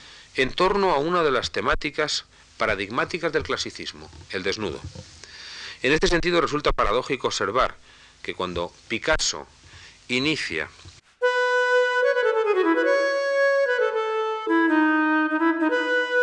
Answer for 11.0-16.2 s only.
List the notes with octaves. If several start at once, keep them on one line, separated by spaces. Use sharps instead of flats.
B4
C#5
B4
A4
A4
G#4
F#4
E4
B4
C#5
B4
A4
A4
E4
D#4
D#4
E4
D#4
B4